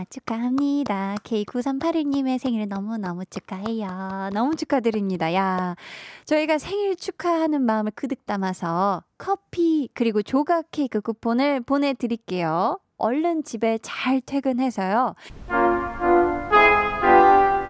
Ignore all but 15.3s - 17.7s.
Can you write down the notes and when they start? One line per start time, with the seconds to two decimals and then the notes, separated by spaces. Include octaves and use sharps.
15.50 A#3 C#4 F4
16.01 B3 D4 F4
16.51 G#3 C4 E4 G#4
17.02 G3 B3 D4 F4 G4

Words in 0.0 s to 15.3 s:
축하합니다. K9381님의 생일 너무너무 축하해요. 너무 축하드립니다. 야, 저희가 생일 축하하는 마음을 그득 담아서 커피 그리고 조각 케이크 쿠폰을 보내드릴게요. 얼른 집에 잘 퇴근해서요.